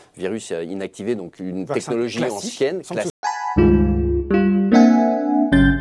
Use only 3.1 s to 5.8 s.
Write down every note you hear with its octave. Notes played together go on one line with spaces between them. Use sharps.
F#5 G#5 A5 B5
C#2 G2 D#3 G#3 F4
G3 F4
A#3 C4 D4 E5 F#5 G#5
G#1 C#3 F#3 C#4 G6 A6